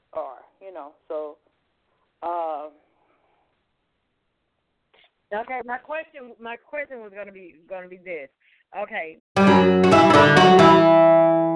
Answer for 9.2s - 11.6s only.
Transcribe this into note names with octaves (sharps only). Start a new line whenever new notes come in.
G3
F#2 F#3
F#4
E3 E4
E4
D3 D4
F#3 F#4
E3 E4